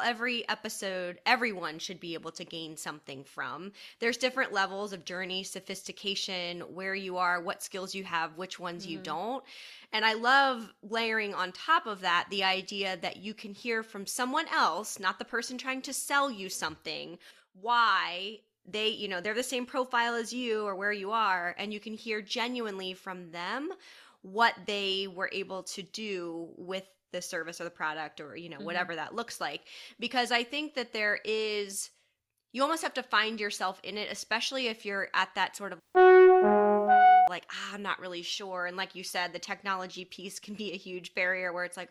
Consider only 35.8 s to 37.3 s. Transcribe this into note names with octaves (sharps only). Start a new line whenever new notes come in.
F#4
G#3
F#5